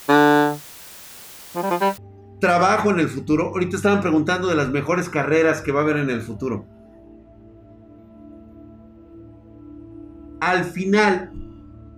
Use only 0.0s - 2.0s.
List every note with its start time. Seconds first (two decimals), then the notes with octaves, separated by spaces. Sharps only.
0.09 D3
1.56 F3
1.63 G3
1.70 F3
1.81 G3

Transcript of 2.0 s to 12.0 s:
trabajo en el futuro. Ahorita estaban preguntando de las mejores carreras que va a haber en el futuro. Al final,